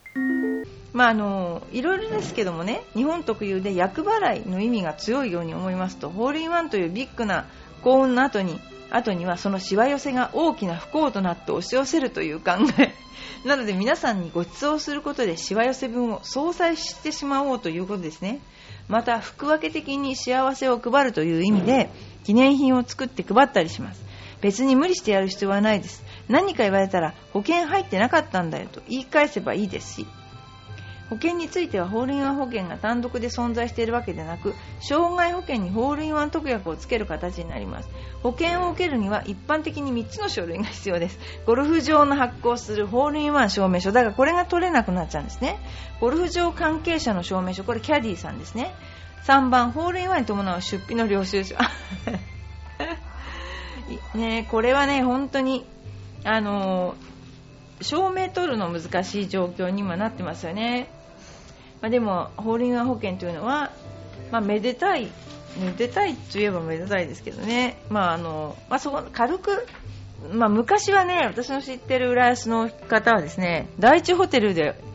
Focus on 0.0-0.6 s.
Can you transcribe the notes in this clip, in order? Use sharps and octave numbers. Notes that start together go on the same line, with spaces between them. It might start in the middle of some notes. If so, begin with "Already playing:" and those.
C7
C4 A#6
E4
A4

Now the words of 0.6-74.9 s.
まああの、いろいろですけどもね、日本特有で厄払いの意味が強いように思いますと、ホールインワンというビッグな幸運の後に、後にはそのしわ寄せが大きな不幸となって押し寄せるという考え。なので皆さんにご馳走することでしわ寄せ分を相殺してしまおうということですね。また、福分け的に幸せを配るという意味で、記念品を作って配ったりします。別に無理してやる必要はないです。何か言われたら保険入ってなかったんだよと言い返せばいいですし、保険についてはホールインワン保険が単独で存在しているわけでなく障害保険にホールインワン特約をつける形になります。保険を受けるには一般的に3つの書類が必要です。ゴルフ場の発行するホールインワン証明書。だからこれが取れなくなっちゃうんですね。ゴルフ場関係者の証明書。これキャディーさんですね。3番ホールインワンに伴う出費の領収書。ねこれはね本当にあのー証明取るの難しい状況にもなってますよね、まあ、でもホールインワン保険というのは、まあ、めでたいめでたいといえばめでたいですけどね、まああのまあ、そこ軽く、まあ、昔はね私の知ってる浦安の方はですね第一ホテルで